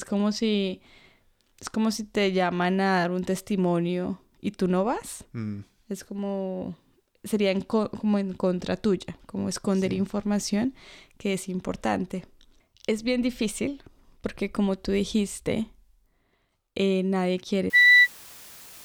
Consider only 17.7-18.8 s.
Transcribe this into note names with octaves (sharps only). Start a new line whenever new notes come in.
B6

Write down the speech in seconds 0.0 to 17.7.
como si es como si te llaman a dar un testimonio y tú no vas. Mm, Es como sería en co- como en contra tuya, como esconder Sí. información que es importante. Es bien difícil porque como tú dijiste, eh, nadie quiere